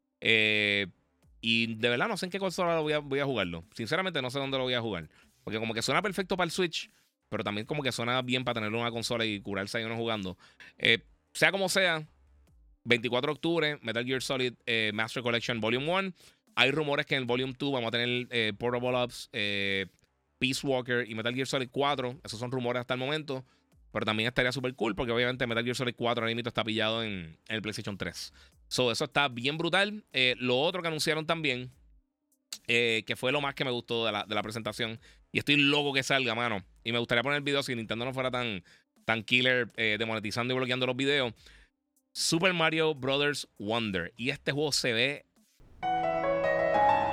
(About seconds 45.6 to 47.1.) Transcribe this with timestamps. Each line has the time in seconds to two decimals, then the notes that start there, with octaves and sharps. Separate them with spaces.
45.83 E3 F#5
46.03 E5
46.13 E3
46.23 C#5
46.43 E3 D#5
46.59 E5
46.74 G#2 G#5
46.89 A5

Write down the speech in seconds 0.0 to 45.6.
eh, y de verdad no sé en qué consola voy a, voy a jugarlo. Sinceramente no sé dónde lo voy a jugar. Porque como que suena perfecto para el Switch, pero también como que suena bien para tener una consola y curarse ahí uno jugando. Eh, sea como sea, 24 de octubre, Metal Gear Solid eh, Master Collection Volume 1. Hay rumores que en el Volume 2 vamos a tener Portable Ops, Peace Walker y Metal Gear Solid 4. Esos son rumores hasta el momento. Pero también estaría súper cool porque obviamente Metal Gear Solid 4 ahora mismo está pillado en, el PlayStation 3. So, eso está bien brutal. Eh, lo otro que anunciaron también, eh, que fue lo más que me gustó de la, presentación, y estoy loco que salga, mano. Y me gustaría poner el video si Nintendo no fuera tan, tan killer eh, demonetizando y bloqueando los videos. Super Mario Brothers Wonder. Y este juego se ve